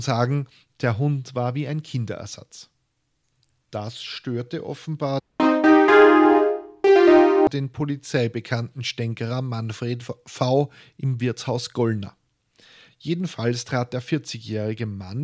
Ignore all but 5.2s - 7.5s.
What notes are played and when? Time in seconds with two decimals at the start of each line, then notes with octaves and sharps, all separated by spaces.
5.40 C4 D#4
5.64 D#4 G4
5.88 F4 G#4
6.84 G4
6.96 F4
7.07 D#4 G4